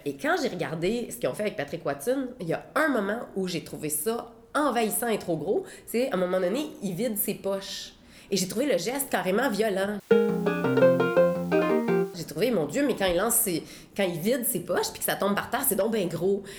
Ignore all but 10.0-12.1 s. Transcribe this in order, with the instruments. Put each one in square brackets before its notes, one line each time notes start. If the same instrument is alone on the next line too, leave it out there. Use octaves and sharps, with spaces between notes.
[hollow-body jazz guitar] G#3 [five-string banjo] A#4
[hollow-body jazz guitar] F2
[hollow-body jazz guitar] D4 [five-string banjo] G#4
[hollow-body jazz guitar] C3 [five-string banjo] A#4
[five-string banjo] A#4
[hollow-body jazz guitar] F3 [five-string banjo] C5
[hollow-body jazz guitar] F4 [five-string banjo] A#4
[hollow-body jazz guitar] F2 [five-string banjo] C5
[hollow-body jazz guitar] F2
[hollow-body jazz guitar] D#4 [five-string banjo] G4
[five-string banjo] F4
[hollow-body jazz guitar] A#3 [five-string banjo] G4
[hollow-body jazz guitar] F3 [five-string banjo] G4